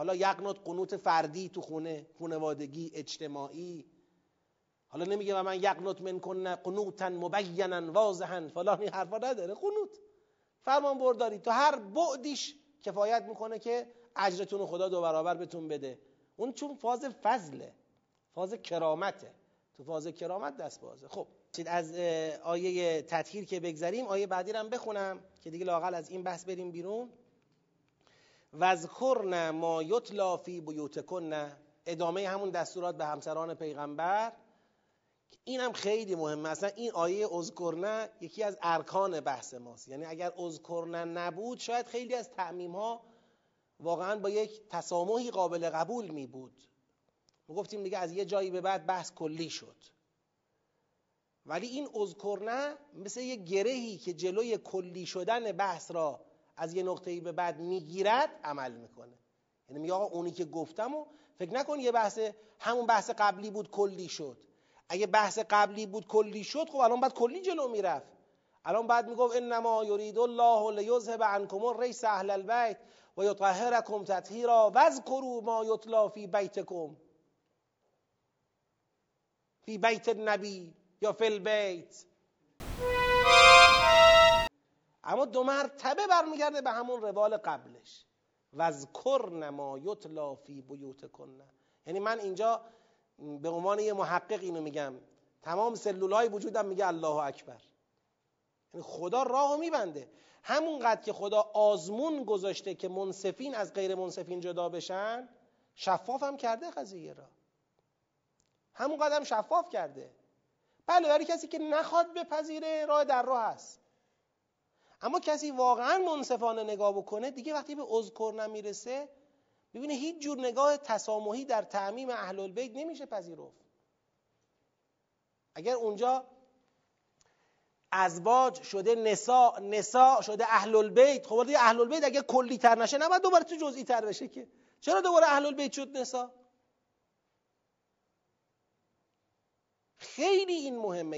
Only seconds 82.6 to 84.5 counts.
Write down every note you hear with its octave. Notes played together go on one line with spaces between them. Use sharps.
B4
C5 F5 C6 D6 D#6
E5 A#5